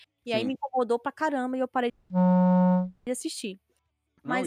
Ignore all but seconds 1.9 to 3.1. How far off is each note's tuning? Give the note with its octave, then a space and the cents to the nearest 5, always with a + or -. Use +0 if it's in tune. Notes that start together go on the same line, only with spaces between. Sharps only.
F#3 -30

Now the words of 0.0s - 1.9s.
E aí Sim. me incomodou pra caramba e eu parei